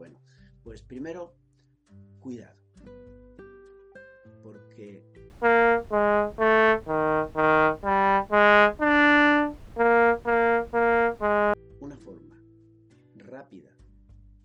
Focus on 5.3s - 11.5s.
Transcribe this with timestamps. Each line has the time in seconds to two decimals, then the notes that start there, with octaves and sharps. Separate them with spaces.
5.43 A#3
5.92 G#3
6.39 A3
6.88 D#3
7.36 D#3
7.84 G3
8.32 G#3
8.81 D4
9.78 A#3
10.26 A#3
10.74 A#3
11.22 G#3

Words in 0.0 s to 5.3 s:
Bueno, pues primero, cuidado. Porque